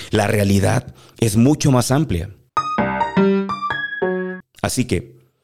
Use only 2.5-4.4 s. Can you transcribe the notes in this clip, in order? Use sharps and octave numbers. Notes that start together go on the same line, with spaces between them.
D#6
C2
A#5
G3
D6
G#6
F#3